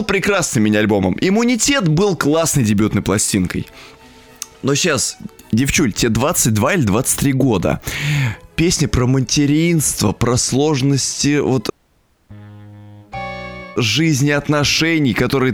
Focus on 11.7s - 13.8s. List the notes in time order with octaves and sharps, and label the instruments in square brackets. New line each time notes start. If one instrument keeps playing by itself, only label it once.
[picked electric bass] G#2
[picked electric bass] B1 B2 F#3 [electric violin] C#5 D5 [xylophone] G5 [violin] C#6